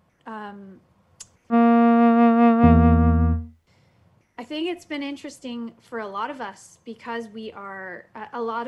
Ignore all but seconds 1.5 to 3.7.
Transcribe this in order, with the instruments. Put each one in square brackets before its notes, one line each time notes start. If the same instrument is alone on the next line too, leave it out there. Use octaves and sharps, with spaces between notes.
[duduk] A#3
[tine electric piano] E2